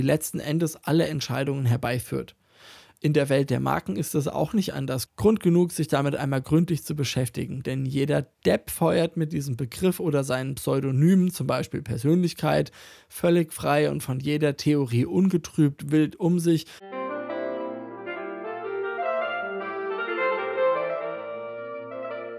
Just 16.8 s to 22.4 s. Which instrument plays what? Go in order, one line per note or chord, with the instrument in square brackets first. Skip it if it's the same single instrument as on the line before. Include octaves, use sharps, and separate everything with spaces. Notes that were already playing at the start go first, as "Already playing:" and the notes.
Already playing: [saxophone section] G3
A#2 C4
A#2 D4
G3 C4 E4
A#3
C4 E4
A#2
G3 F4
G4
G3 D4 F4
E4 G4
A#2
A#2 F4 A4
A#3 G4 A#4
A#3 G4 A#4
F5
A#3 C5 E5
A2 D5 F5
G3
A2 E4 G4
G3
A4
A#3 A#4
F4 A4
G3 A4 C5
A4
A2 G4 A#4
A#4
E3 A4 C5
E3 D5
E5
E3
A#4 D5
A2
A#2
C4
A#2
A#2 C5 E5
E5
A#2 A#4 D5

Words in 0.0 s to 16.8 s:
letzten Endes alle Entscheidungen herbeiführt. In der Welt der Marken ist es auch nicht anders. Grund genug, sich damit einmal gründlich zu beschäftigen, denn jeder Depp feuert mit diesem Begriff oder seinen Pseudonymen, zum Beispiel Persönlichkeit, völlig frei und von jeder Theorie ungetrübt wild um sich